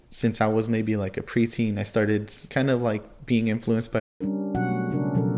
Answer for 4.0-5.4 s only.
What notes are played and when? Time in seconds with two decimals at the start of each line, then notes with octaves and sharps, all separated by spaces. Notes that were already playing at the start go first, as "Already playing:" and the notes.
4.21 G3 C#4 D4 A#4
4.55 B2 F#3 C#4 F#4 F#5
4.68 A3
4.90 C#3 C#4 D4 A#4
5.15 B2 F3 F#3 A4 A#4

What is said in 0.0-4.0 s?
Since I was maybe like a preteen, I started kind of like being influenced by